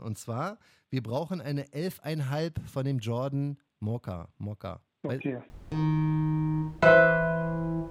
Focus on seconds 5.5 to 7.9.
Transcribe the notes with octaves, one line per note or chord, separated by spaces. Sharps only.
D#3
E3 B4 C5 E5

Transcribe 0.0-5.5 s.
Und zwar, wir brauchen eine 11,5 von dem Jordan. Wei- Okay.